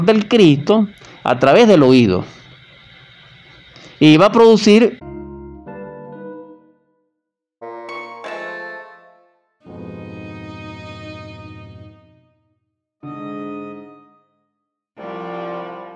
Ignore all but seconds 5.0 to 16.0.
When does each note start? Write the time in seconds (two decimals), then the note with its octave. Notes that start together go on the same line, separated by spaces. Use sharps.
5.01 C#2 D#4 F4 F5
5.66 D3 G3 A#3 B4 F5 A5
6.13 D#4 B4
7.62 A#2
7.89 C#6
8.24 F3 G#3 A3 E5
9.66 F2 G#2 B2 D#4
13.03 G#2 D3 D#5
14.98 C2 F3 G3